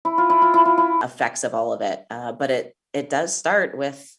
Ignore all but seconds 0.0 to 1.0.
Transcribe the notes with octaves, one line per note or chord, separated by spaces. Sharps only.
E4
F4
E4
F4
E4
F4
E4